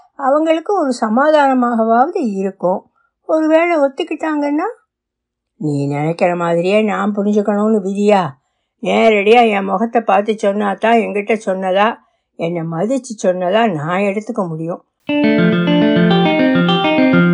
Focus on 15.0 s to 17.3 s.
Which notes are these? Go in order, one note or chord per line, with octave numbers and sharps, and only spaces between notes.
D4
A3
F3
F3
D4
A3
F3
G4
D#4
C4
F3
G4
D#4
C4
F3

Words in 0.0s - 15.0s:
அவங்களுக்கு ஒரு சமாதானமாகவாவது இருக்கும். ஒருவேளை ஒத்துக்கிட்டாங்கன்னா நீ நினைக்கிற மாதிரியே நான் புரிஞ்சுக்கணும்னு விதியா? நேரடியாக என் முகத்தை பார்த்து சொன்னா தான் என்கிட்ட சொன்னதா? என்னை மதித்து சொன்னதா நான் எடுத்துக்க முடியும்.